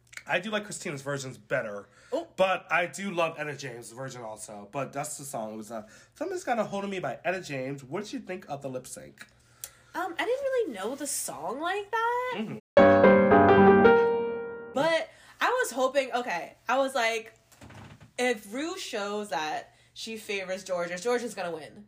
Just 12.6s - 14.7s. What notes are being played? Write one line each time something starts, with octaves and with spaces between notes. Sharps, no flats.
G2 C#5
G3 C5
G2 G#4
G4
G3
G4
A#4